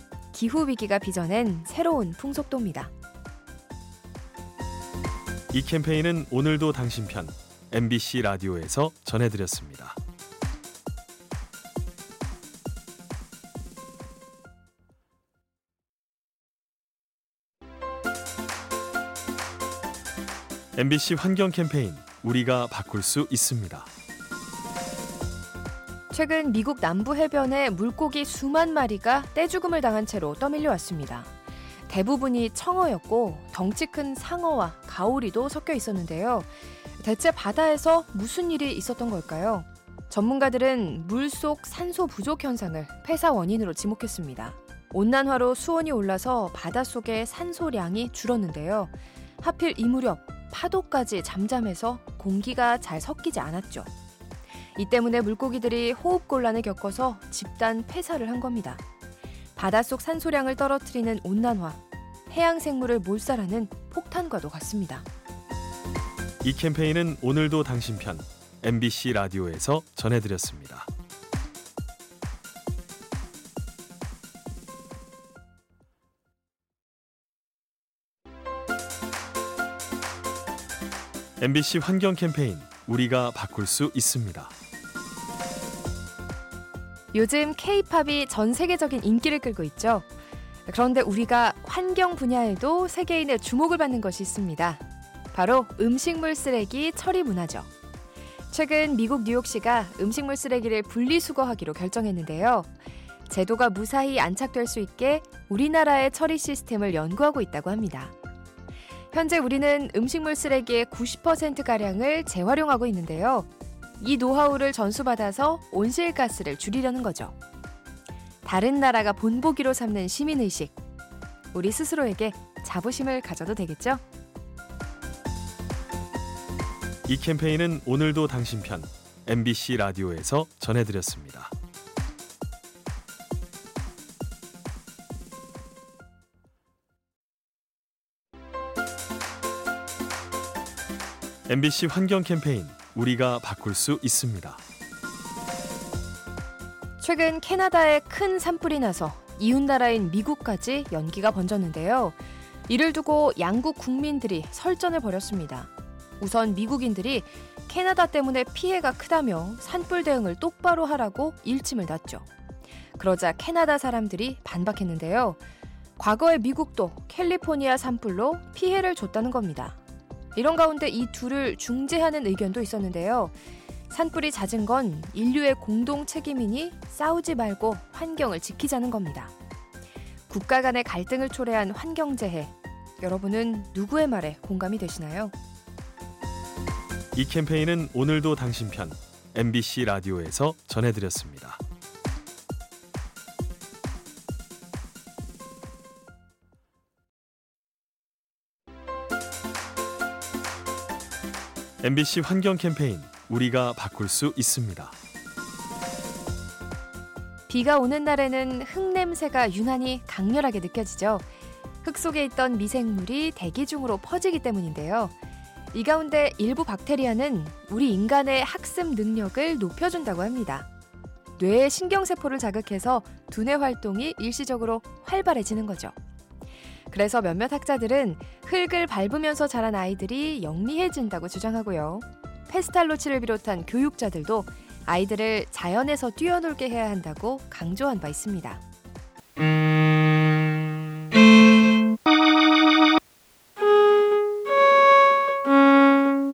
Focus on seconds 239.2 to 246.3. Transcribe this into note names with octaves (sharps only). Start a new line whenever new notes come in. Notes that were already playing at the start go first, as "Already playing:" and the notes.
D#3
A3 C5
D#4 F#5 D6 D#6
G#4
C#5
C#4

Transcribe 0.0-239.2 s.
기후 위기가 빚어낸 새로운 풍속도입니다. 이 캠페인은 오늘도 당신 편 MBC 라디오에서 전해드렸습니다. MBC 환경 캠페인 우리가 바꿀 수 있습니다. 최근 미국 남부 해변에 물고기 수만 마리가 떼죽음을 당한 채로 떠밀려 왔습니다. 대부분이 청어였고 덩치 큰 상어와 가오리도 섞여 있었는데요. 대체 바다에서 무슨 일이 있었던 걸까요? 전문가들은 물속 산소 부족 현상을 폐사 원인으로 지목했습니다. 온난화로 수온이 올라서 바닷속의 산소량이 줄었는데요. 하필 이 무렵 파도까지 잠잠해서 공기가 잘 섞이지 않았죠. 이 때문에 물고기들이 호흡 곤란을 겪어서 집단 폐사를 한 겁니다. 바닷속 산소량을 떨어뜨리는 온난화, 해양 생물을 몰살하는 폭탄과도 같습니다. 이 캠페인은 오늘도 당신 편 MBC 라디오에서 전해드렸습니다. MBC 환경 캠페인 우리가 바꿀 수 있습니다. 요즘 K-팝이 전 세계적인 인기를 끌고 있죠. 그런데 우리가 환경 분야에도 세계인의 주목을 받는 것이 있습니다. 바로 음식물 쓰레기 처리 문화죠. 최근 미국 뉴욕시가 음식물 쓰레기를 분리수거하기로 결정했는데요. 제도가 무사히 안착될 수 있게 우리나라의 처리 시스템을 연구하고 있다고 합니다. 현재 우리는 음식물 쓰레기의 90%가량을 재활용하고 있는데요. 이 노하우를 전수받아서 온실가스를 줄이려는 거죠. 다른 나라가 본보기로 삼는 시민의식. 우리 스스로에게 자부심을 가져도 되겠죠? 이 캠페인은 오늘도 당신 편 MBC 라디오에서 전해드렸습니다. MBC 환경 캠페인 우리가 바꿀 수 있습니다. 최근 캐나다에 큰 산불이 나서 이웃 나라인 미국까지 연기가 번졌는데요. 이를 두고 양국 국민들이 설전을 벌였습니다. 우선 미국인들이 캐나다 때문에 피해가 크다며 산불 대응을 똑바로 하라고 일침을 놨죠. 그러자 캐나다 사람들이 반박했는데요. 과거에 미국도 캘리포니아 산불로 피해를 줬다는 겁니다. 이런 가운데 이 둘을 중재하는 의견도 있었는데요. 산불이 잦은 건 인류의 공동 책임이니 싸우지 말고 환경을 지키자는 겁니다. 국가 간의 갈등을 초래한 환경재해. 여러분은 누구의 말에 공감이 되시나요? 이 캠페인은 오늘도 당신 편 MBC 라디오에서 전해드렸습니다. MBC 환경 캠페인 우리가 바꿀 수 있습니다. 비가 오는 날에는 흙 냄새가 유난히 강렬하게 느껴지죠. 흙 속에 있던 미생물이 대기 중으로 퍼지기 때문인데요. 이 가운데 일부 박테리아는 우리 인간의 학습 능력을 높여준다고 합니다. 뇌의 신경세포를 자극해서 두뇌 활동이 일시적으로 활발해지는 거죠. 그래서 몇몇 학자들은 흙을 밟으면서 자란 아이들이 영리해진다고 주장하고요. 페스탈로치를 비롯한 교육자들도 아이들을 자연에서 뛰어놀게 해야 한다고 강조한 바 있습니다.